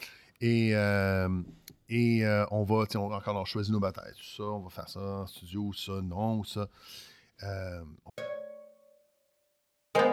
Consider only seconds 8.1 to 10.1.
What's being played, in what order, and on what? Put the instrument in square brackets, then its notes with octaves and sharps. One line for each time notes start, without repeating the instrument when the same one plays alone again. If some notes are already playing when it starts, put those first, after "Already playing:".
[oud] C#5
[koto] G#3 B3 [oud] A#4 C5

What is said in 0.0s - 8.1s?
Et, euh, et euh, on va, on, encore on choisit nos batailles. Ça, on va faire ça en studio, ça, non, ça. Euh, on